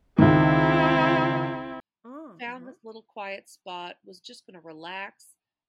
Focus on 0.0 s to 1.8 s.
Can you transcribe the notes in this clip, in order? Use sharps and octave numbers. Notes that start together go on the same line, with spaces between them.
C#2 D#3 C4 E4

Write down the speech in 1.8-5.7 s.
Oh, found uh-huh. this little quiet spot, was just going to relax.